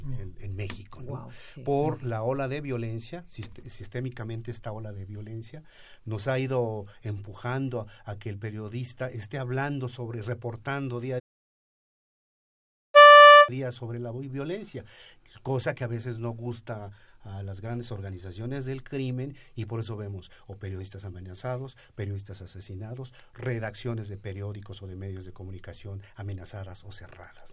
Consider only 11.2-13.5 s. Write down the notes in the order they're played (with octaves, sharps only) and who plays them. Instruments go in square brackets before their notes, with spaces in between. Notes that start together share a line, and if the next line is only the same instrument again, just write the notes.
[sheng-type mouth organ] D5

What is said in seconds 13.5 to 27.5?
día sobre la vi- violencia, cosa que a veces no gusta a las grandes organizaciones del crimen y por eso vemos o periodistas amenazados, periodistas asesinados, redacciones de periódicos o de medios de comunicación amenazadas o cerradas.